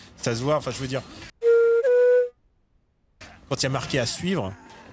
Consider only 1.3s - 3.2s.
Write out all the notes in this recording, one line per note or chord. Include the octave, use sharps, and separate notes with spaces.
A#4
C#5
B4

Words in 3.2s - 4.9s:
quand il y a marqué à suivre,